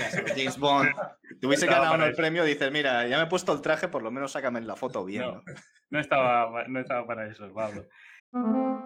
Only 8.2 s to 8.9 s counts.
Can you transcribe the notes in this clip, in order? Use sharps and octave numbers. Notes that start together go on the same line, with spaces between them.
B3
A3
C4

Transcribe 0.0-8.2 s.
James Bond. Te hubiese ganado el premio, dices, mira, ya me he puesto el traje, por lo menos sácame en la foto bien. No, estaba, no estaba para eso, Pablo.